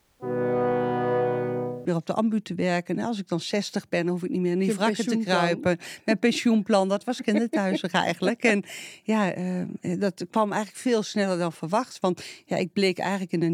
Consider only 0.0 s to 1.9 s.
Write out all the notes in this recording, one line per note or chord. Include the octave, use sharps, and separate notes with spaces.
B2 D#3 G3 B3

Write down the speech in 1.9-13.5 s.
meer op de ambu te werken. En als ik dan 60 ben, dan hoef ik niet meer in die wrakken te kruipen. Mijn pensioenplan, dat was kinderthuiszorg eigenlijk. En ja, eh, dat kwam eigenlijk veel sneller dan verwacht. Want ja, ik bleek eigenlijk in een